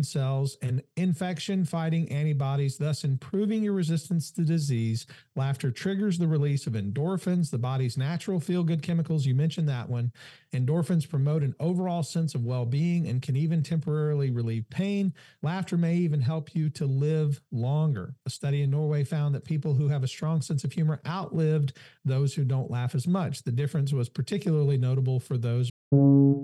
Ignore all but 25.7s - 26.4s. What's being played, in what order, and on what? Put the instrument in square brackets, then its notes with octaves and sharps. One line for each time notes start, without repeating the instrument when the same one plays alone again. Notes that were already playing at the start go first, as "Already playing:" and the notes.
[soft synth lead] C#3